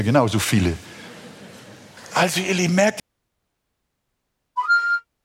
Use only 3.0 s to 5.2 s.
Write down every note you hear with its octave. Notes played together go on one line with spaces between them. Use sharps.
B5
D#6
F6